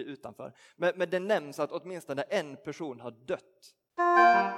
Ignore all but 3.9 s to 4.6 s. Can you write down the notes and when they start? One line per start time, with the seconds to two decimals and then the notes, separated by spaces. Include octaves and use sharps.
3.98 F4
4.16 A#3 G5
4.33 G3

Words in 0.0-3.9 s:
utanför. Men, men det nämns att åtminstone en person har dött